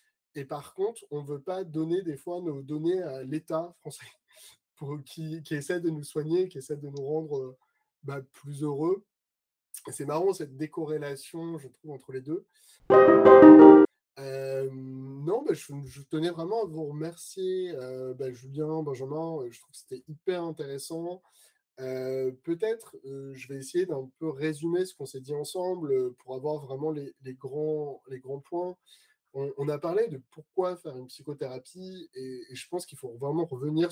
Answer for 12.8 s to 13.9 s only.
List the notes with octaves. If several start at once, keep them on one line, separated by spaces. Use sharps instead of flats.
G4 C5 D#5
E4
G4 C5 D#5
D#4
G4 A#4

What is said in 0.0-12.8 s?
Et par contre, on ne veut pas donner des fois nos données à l'État français qui, essaie de nous soigner, qui essaie de nous rendre bah, plus heureux. C'est marrant cette décorrélation, je trouve, entre les deux.